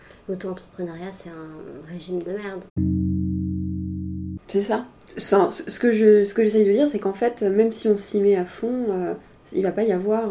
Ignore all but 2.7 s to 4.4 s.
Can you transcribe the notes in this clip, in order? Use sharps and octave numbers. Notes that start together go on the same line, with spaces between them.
F2 C3 F#3 C4 D#4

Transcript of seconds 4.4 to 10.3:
C'est ça. Enfin, ce que je, ce que j'essaye de dire, c'est qu'en fait, même si on s'y met à fond, euh, il va pas y avoir.